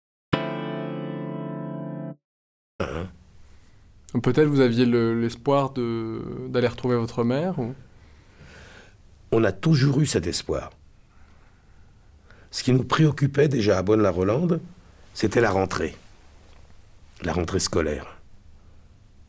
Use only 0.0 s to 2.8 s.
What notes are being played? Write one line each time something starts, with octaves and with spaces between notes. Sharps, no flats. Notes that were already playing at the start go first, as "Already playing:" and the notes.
D3 F3 A3 C4 C#4 E4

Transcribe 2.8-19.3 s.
Hein. Peut-être vous aviez l'espoir le, d'aller retrouver votre mère ou... On a toujours eu cet espoir. Ce qui nous préoccupait déjà à Bonne-la-Rolande, c'était la rentrée. La rentrée scolaire.